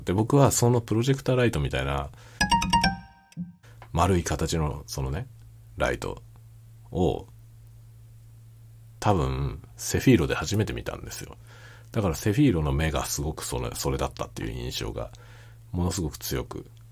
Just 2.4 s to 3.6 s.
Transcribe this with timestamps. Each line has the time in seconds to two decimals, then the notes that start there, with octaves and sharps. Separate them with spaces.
2.41 G#5
2.52 A#5
2.62 D#6
2.73 A#5
2.84 G5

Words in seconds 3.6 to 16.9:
丸い形のそのね、ライトを多分セフィーロで初めて見たんですよ。だからセフィーロの目がすごくそれそれだったっていう印象がものすごく強く